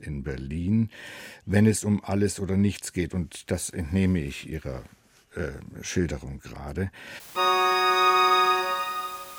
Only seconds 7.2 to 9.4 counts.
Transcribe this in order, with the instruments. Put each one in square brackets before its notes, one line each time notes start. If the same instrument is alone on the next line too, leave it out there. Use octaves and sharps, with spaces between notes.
[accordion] F#4 C#5 A#5 [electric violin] D#6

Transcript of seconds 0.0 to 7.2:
in Berlin, wenn es um alles oder nichts geht. Und das entnehme ich Ihrer äh, Schilderung gerade,